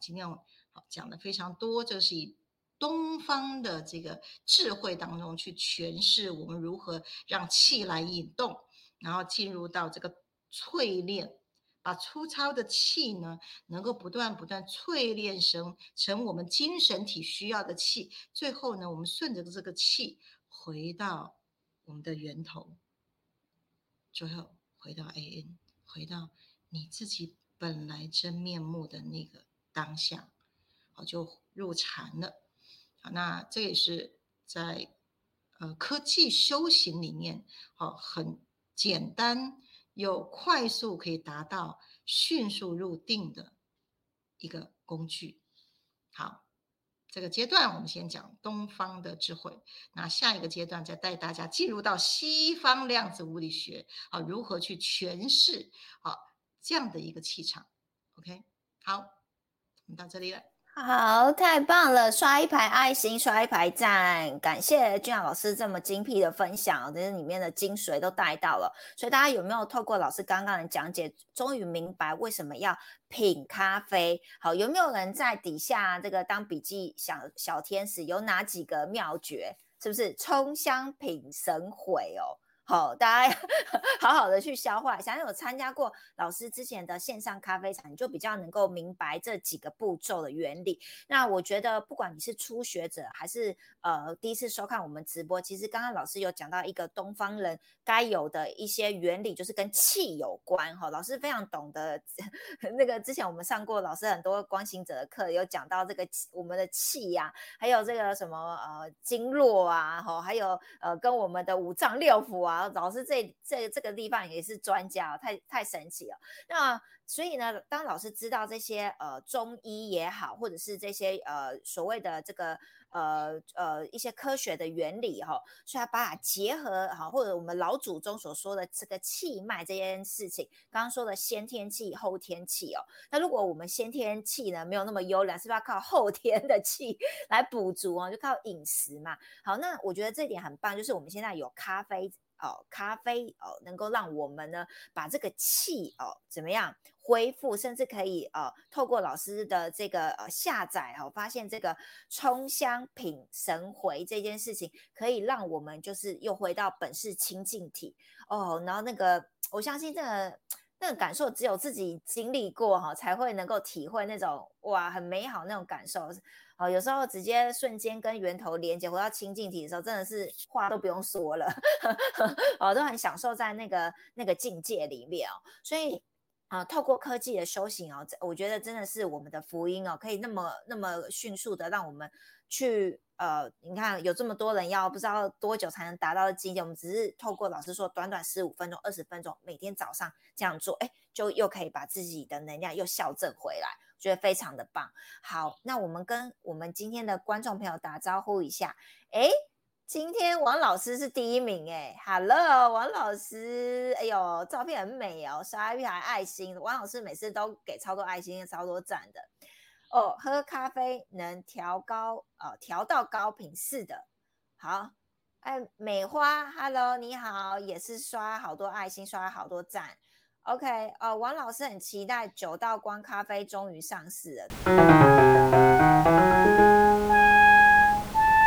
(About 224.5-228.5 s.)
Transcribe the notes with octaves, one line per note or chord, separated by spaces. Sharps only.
F#3
E3
D#3
C#3 G#5
C3
C3
C3 F#5
D#3
E3 G#5
F#3
F#3
G#3
G#3
G#5
A5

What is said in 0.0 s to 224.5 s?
今天好讲的非常多，这是以东方的这个智慧当中去诠释我们如何让气来引动，然后进入到这个淬炼。把粗糙的气呢，能够不断不断淬炼成成我们精神体需要的气，最后呢，我们顺着这个气回到我们的源头，最后回到 A N，回到 你自己本来真面目的那个当下，好就入禅了。好，那这也是在呃科技修行里面，好很简单。有快速可以达到迅速入定的一个工具。好，这个阶段我们先讲东方的智慧，那下一个阶段再带大家进入到西方量子物理学，好，如何去诠释好这样的一个气场？OK，好，我们到这里了。好，太棒了！刷一排爱心，刷一排赞，感谢俊雅老师这么精辟的分享，这里面的精髓都带到了。所以大家有没有透过老师刚刚的讲解，终于明白为什么要品咖啡？好，有没有人在底下这个当笔记小小天使？有哪几个妙诀？是不是冲香品神毁哦？好，大家好好的去消化。想有参加过老师之前的线上咖啡场，你就比较能够明白这几个步骤的原理。那我觉得，不管你是初学者还是呃第一次收看我们直播，其实刚刚老师有讲到一个东方人该有的一些原理，就是跟气有关。哈，老师非常懂得那个。之前我们上过老师很多光行者的课，有讲到这个我们的气呀，还有这个什么呃经络啊，哈，还有呃跟我们的五脏六腑啊。老师这这这个地方也是专家，太太神奇了。那所以呢，当老师知道这些呃中医也好，或者是这些呃所谓的这个呃呃一些科学的原理哈，所以把它结合哈，或者我们老祖宗所说的这个气脉这件事情，刚刚说的先天气后天气哦，那如果我们先天气呢没有那么优良，是不是要靠后天的气来补足哦？就靠饮食嘛。好，那我觉得这点很棒，就是我们现在有咖啡。哦，咖啡哦，能够让我们呢把这个气哦怎么样恢复，甚至可以哦透过老师的这个呃下载哦，发现这个冲香品神回这件事情，可以让我们就是又回到本是清净体哦。然后那个我相信这个那个感受只有自己经历过哈，才会能够体会那种哇很美好那种感受。哦，有时候直接瞬间跟源头连接，回到清净体的时候，真的是话都不用说了，哦，都很享受在那个那个境界里面哦。所以啊，透过科技的修行哦，我觉得真的是我们的福音哦，可以那么那么迅速的让我们去呃，你看有这么多人要不知道多久才能达到境界，我们只是透过老师说短短十五分钟、二十分钟，每天早上这样做，哎，就又可以把自己的能量又校正回来。觉得非常的棒。好，那我们跟我们今天的观众朋友打招呼一下。哎，今天王老师是第一名哎，Hello，王老师，哎呦，照片很美哦，刷一排爱心。王老师每次都给超多爱心，超多赞的。哦，喝咖啡能调高，呃，调到高频，是的。好，哎，美花，Hello，你好，也是刷好多爱心，刷好多赞。OK，呃，王老师很期待九道光咖啡终于上市了。